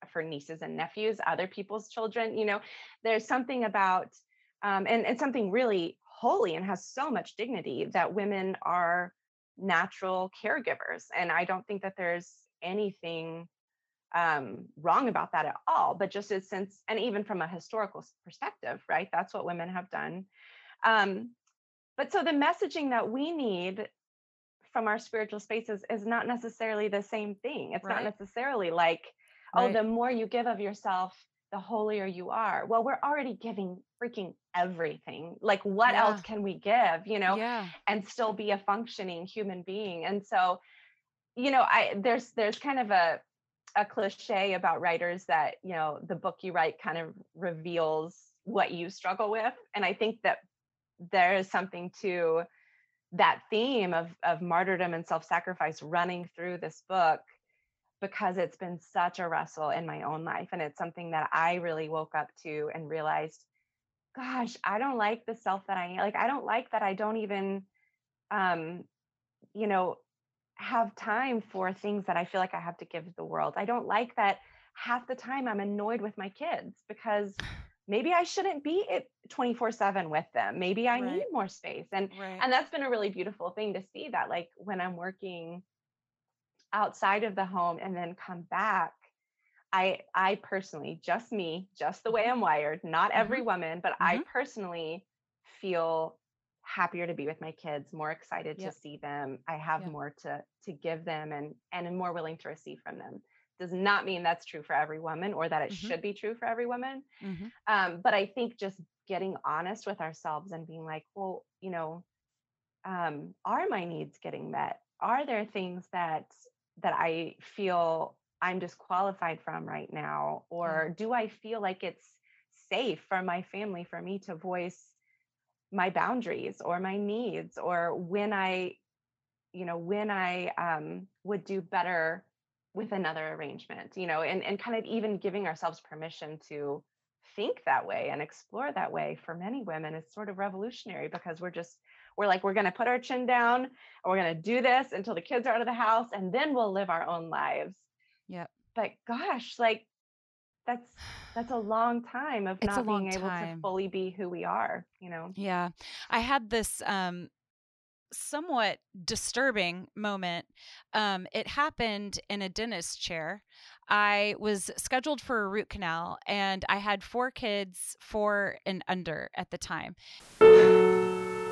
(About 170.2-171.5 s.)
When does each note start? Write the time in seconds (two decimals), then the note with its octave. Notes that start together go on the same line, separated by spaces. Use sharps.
170.41 F#3 A4
170.61 F#3